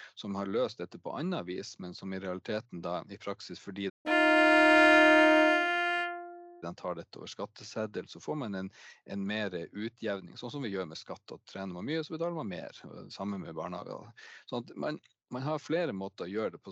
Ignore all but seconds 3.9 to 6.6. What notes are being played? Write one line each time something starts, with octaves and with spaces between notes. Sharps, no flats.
D#4 F4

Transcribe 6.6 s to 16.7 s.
de tar dette over skatteseddel, så får man en, en mer utjevning. Sånn som vi gjør med skatt. at Trener man mye, så betaler man mer. Sammen med barnehager. Sånn at man, man har flere måter å gjøre det på.